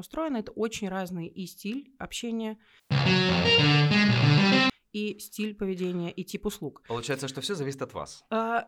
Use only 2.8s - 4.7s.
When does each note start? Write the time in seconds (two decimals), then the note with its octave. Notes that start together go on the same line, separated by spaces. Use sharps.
2.91 C#2
3.06 F#3
3.29 F2
3.45 A#4
3.59 D3
3.91 G#3
4.09 B1
4.22 D3
4.37 G3
4.52 C4